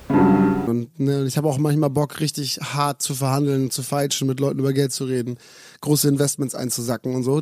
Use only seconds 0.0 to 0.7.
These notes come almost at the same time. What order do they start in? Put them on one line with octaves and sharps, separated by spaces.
C#3 G2 F#3